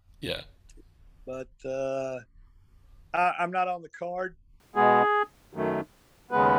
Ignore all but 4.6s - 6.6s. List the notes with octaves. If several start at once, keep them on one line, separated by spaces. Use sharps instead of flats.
B2 G#3 B3 G#4
F#2 D#3 F#3 A3
D#2 C#3 G#3 B3 B4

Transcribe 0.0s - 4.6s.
Yeah. But uh, I, I'm not on the card.